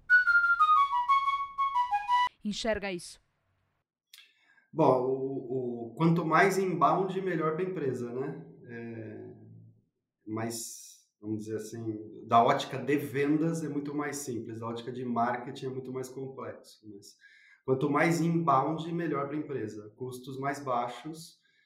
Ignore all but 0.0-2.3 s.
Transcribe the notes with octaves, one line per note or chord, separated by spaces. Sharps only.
F#6
F6
F6
D#6
C#6
B5
C#6
C#6
C#6
B5
G#5
B5